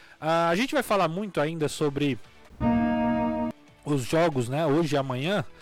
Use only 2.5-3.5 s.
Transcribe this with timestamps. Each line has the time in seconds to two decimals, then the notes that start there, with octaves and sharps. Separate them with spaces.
2.61 A#3 D#4